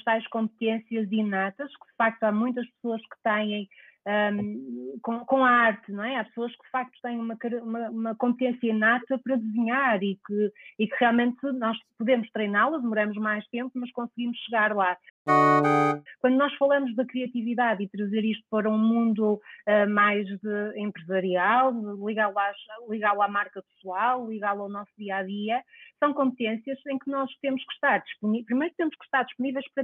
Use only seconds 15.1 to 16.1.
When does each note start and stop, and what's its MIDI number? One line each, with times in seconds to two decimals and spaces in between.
15.28 15.94 50
15.28 15.59 66
15.28 15.59 75
15.28 15.59 78
15.64 15.91 68
15.64 15.91 78
15.64 15.91 79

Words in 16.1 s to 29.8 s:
Quando nós falamos da criatividade e trazer isto para um mundo uh, mais empresarial, ligá-lo à, ligá à marca pessoal, ligá-lo ao nosso dia a dia, são competências em que nós temos que estar disponíveis, primeiro temos que estar disponíveis para